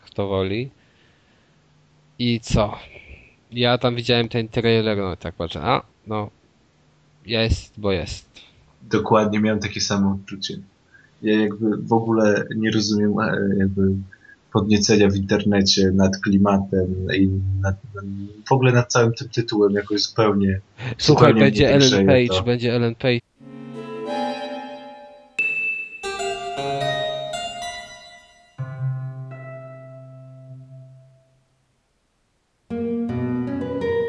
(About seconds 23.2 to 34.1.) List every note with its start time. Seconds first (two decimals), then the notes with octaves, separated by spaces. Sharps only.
23.38 C#3 A#3 C4
23.75 E4 A4
24.06 B3 C4 A#4 D5 G5 G#5
25.39 E7
26.04 G4
26.19 F5
26.57 C#3
26.81 D#5
27.33 F5
27.62 B5
28.58 C3
29.31 E5
32.70 A#3
33.09 B2
33.47 C#4
33.61 B4
33.81 A#4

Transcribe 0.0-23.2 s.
kto woli. I co? Ja tam widziałem ten trailer, no i tak patrzę, a, no, jest, bo jest. Dokładnie miałem takie samo odczucie. Ja jakby w ogóle nie rozumiem e, jakby podniecenia w internecie nad klimatem i nad, w ogóle nad całym tym tytułem jakoś zupełnie Słuchaj, Zupełnie będzie Ellen Page, to. będzie Ellen Page,